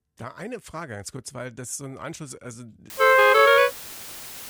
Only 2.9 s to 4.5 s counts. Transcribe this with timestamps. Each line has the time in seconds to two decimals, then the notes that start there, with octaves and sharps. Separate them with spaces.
3.00 A4 C5
3.18 G#4
3.34 A4 C#5
3.47 A#4
3.58 B4